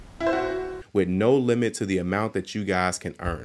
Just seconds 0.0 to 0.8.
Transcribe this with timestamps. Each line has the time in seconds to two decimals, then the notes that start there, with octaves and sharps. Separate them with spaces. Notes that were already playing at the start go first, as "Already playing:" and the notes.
0.20 E4
0.27 C5
0.33 F#4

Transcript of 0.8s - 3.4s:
with no limit to the amount that you guys can earn.